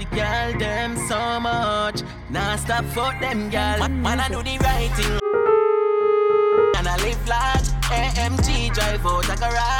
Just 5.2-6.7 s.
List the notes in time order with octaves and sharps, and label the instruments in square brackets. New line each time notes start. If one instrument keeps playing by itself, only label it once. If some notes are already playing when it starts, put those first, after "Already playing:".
Already playing: [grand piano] G4 [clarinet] G#4
[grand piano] A#4
A4
A4
A4
A4
A#4